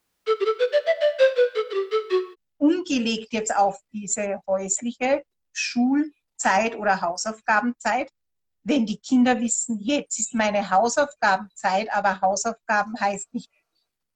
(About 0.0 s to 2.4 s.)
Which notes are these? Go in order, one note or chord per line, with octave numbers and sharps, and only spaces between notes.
A4
G4
A4
B4
D5
E5
D5
C5
B4
A4
A4
G4
A4
F#4